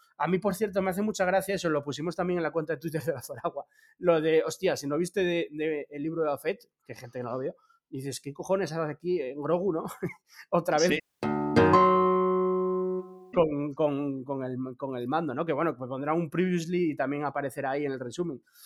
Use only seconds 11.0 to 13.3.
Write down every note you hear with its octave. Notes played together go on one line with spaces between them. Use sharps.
D2
F#2 D#3
F#3 C6